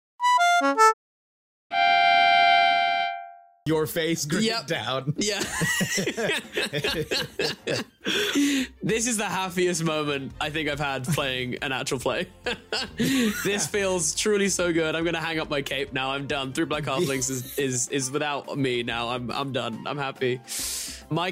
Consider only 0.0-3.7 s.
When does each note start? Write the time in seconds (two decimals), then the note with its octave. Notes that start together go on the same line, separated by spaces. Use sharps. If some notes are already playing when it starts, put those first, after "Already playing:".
0.22 B5
0.38 F5
0.61 C#4
0.77 A4
1.74 F5 G5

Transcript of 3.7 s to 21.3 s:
your face grin Yep. down. Yeah. this is the happiest moment I think I've had playing an actual play. this feels truly so good. I'm gonna hang up my cape now. I'm done. Three Black Halflings is, is is without me now. I'm I'm done. I'm happy. My